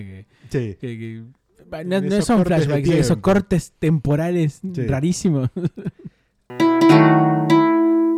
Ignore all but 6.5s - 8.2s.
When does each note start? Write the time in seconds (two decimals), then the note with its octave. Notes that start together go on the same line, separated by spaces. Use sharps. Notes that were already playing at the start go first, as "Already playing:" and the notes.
Already playing: B2
6.60 E4
6.81 E4
6.89 D#3 F#3 A3 F#4
7.50 E4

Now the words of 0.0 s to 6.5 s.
que. Sí. que, no, son flashbacks, esos cortes temporales rarísimos.